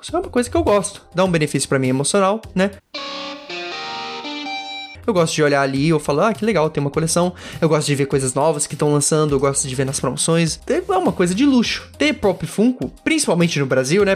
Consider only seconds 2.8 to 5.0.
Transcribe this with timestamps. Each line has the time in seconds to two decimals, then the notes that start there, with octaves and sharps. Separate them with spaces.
2.95 D4 C#5
3.50 F3
3.72 G4 A#4
4.24 D4
4.46 G5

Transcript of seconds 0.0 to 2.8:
Isso é uma coisa que eu gosto. Dá um benefício para mim emocional, né?